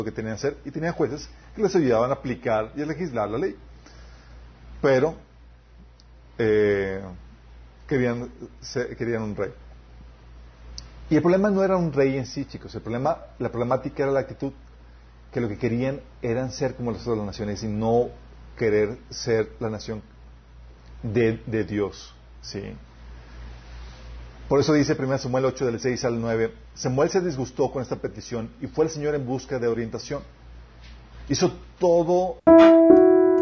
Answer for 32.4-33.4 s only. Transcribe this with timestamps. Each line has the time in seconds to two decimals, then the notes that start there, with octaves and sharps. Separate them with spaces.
32.47 E4
32.90 F#4